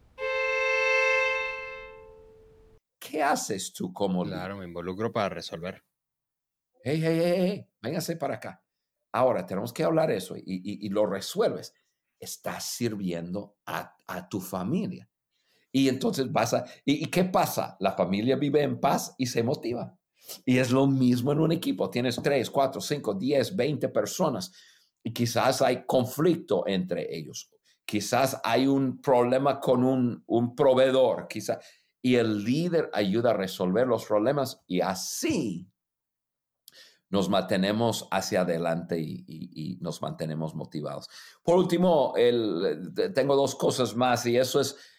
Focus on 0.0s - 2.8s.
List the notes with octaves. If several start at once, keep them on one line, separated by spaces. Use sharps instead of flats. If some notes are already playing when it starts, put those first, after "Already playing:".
A4 C5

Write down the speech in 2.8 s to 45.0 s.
¿Qué haces tú como Claro, me involucro para resolver. Hey, hey, hey, hey, véngase para acá. Ahora tenemos que hablar eso y, lo resuelves. Estás sirviendo a, a tu familia. Y entonces vas a... ¿y, ¿Y qué pasa? La familia vive en paz y se motiva. Y es lo mismo en un equipo. Tienes tres, cuatro, cinco, diez, veinte personas y quizás hay conflicto entre ellos. Quizás hay un problema con un, un proveedor, quizás. Y el líder ayuda a resolver los problemas y así nos mantenemos hacia adelante y, nos mantenemos motivados. Por último, tengo dos cosas más y eso es